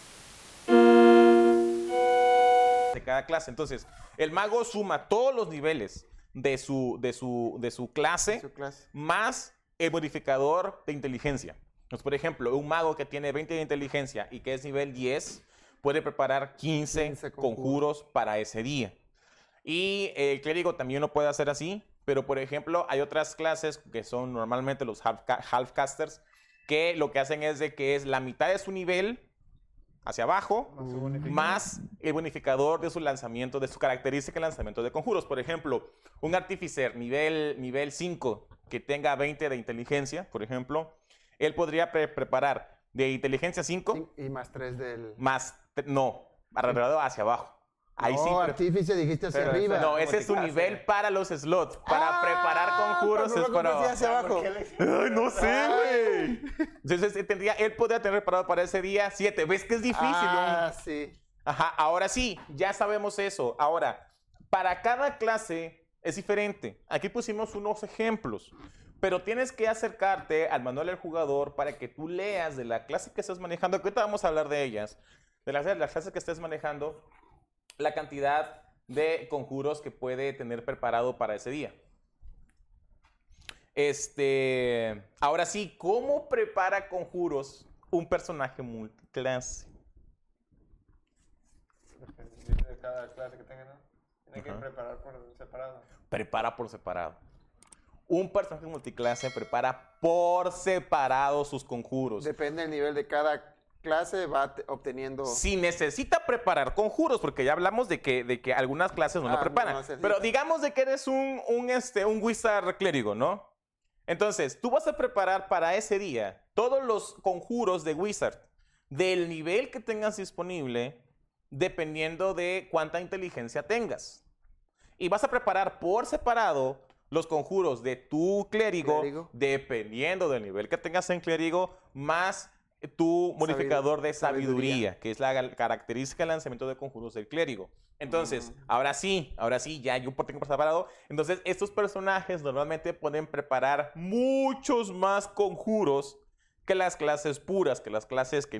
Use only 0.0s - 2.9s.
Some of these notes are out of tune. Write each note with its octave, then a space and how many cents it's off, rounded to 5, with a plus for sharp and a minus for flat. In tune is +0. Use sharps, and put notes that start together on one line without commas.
A#3 +25 F4 +0
B4 -5 F#5 +0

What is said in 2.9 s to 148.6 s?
de cada clase. Entonces, el mago suma todos los niveles de su, de su, de su clase Su clase. más el modificador de inteligencia. Entonces, por ejemplo, un mago que tiene 20 de inteligencia y que es nivel 10 puede preparar 15, 15 conjuros. conjuros. para ese día. Y el clérigo también lo puede hacer así, pero por ejemplo, hay otras clases que son normalmente los half- halfcasters que lo que hacen es de que es la mitad de su nivel hacia abajo Más el bonificador de su lanzamiento, de su característica de lanzamiento de conjuros. Por ejemplo, un artificer nivel, nivel 5 que tenga 20 de inteligencia, por ejemplo, él podría pre- preparar de inteligencia 5 Y más tres del. más, no, alrededor hacia abajo. Ahí no, sí. pre- artífice dijiste hacia Pero arriba. no, ese es su nivel para los slots. Para Ah, preparar conjuros pero es para hacia abajo. ¿Por qué le- Ay, no sé, güey. Entonces, él tendría, él podría tener preparado para ese día 7. ¿Ves que es difícil? Ah, ¿no? sí. Ajá, ahora sí, ya sabemos eso. Ahora, para cada clase es diferente. Aquí pusimos unos ejemplos, pero tienes que acercarte al manual del jugador para que tú leas de la clase que estás manejando, que ahorita vamos a hablar de ellas, de las, clases que estés manejando, la cantidad de conjuros que puede tener preparado para ese día. Este, ahora sí, ¿cómo prepara conjuros un personaje multiclase? De cada. Tiene que Ajá. preparar por separado. prepara por separado. Un personaje multiclase prepara por separado sus conjuros. Depende del nivel de cada clase, va te- obteniendo. Si necesita preparar conjuros, porque ya hablamos de que, de que algunas clases no Ah, lo preparan. no necesita. pero digamos de que eres un, un, este, un wizard clérigo, ¿no? Entonces, tú vas a preparar para ese día todos los conjuros de wizard del nivel que tengas disponible, dependiendo de cuánta inteligencia tengas. Y vas a preparar por separado los conjuros de tu clérigo, Clérigo. dependiendo del nivel que tengas en clérigo, más tu modificador de sabiduría, sabiduría. que es la característica del lanzamiento de conjuros del clérigo. Entonces, ahora sí, ahora sí, ya yo por tengo por separado. Entonces, estos personajes normalmente pueden preparar muchos más conjuros que las clases puras, que las clases que